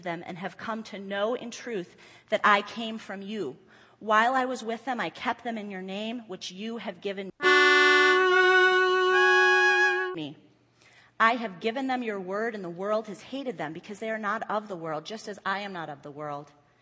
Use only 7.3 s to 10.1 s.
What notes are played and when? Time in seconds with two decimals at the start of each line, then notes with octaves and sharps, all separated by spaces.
7.43 D4 F#4
8.31 F#5
9.14 G#5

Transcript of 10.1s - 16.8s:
me. I have given them your word, and the world has hated them because they are not of the world, just as I am not of the world.